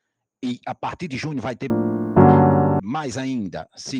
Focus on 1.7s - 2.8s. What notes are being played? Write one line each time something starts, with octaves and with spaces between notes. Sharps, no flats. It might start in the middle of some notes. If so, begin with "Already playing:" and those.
Already playing: A2 F3 A#3 D4
G2 D3 F#3 A#3 C#4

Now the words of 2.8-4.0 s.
mais ainda, se